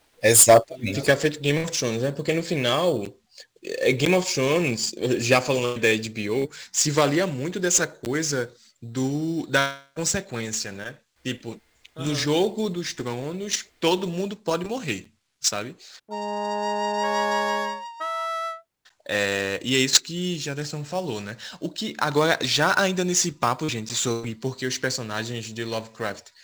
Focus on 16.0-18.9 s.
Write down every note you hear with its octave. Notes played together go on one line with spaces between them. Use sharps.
G#3 A#5
C#5
E5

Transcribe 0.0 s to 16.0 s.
Exatamente. Fica feito Game of Thrones, né? Porque no final, é, Game of Thrones, já falando da HBO, se valia muito dessa coisa do da consequência, né? Tipo, no uhum. jogo dos tronos, todo mundo pode morrer, sabe?